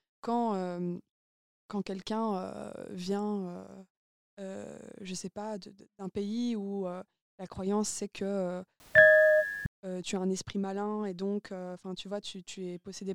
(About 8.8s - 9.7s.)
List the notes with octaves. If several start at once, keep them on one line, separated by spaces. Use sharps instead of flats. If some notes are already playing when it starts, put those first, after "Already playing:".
D#5 G#6 A6